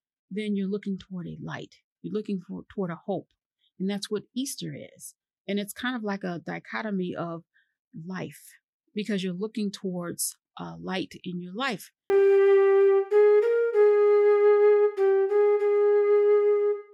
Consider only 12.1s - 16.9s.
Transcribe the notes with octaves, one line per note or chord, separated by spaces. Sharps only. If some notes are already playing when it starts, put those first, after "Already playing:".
Already playing: G4
G#4
A#4
G#4
G4
G#4
G#4